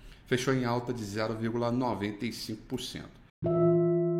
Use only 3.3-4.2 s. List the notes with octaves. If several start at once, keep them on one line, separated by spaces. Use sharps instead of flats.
E3 F4 E5